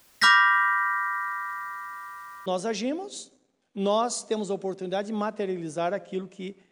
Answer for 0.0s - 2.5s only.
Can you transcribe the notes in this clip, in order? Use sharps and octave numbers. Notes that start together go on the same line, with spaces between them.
B5 D6 F6 G6 A#6 B6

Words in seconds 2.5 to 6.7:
nós agimos, nós temos a oportunidade de materializar aquilo que